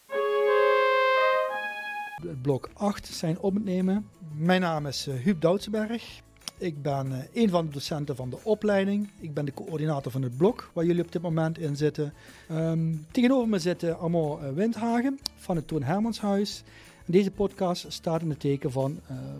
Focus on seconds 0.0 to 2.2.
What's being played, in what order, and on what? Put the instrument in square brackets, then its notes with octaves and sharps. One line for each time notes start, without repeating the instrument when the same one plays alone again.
[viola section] G#4 C#5
[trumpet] C5
[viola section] D#5
G#5